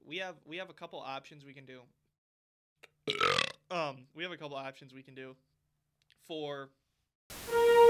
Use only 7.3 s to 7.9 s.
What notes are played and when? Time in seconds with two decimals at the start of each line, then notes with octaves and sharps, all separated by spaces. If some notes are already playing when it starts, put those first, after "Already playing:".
7.51 A#4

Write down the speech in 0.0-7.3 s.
We have we have a couple options we can do. um we have a couple options we can do for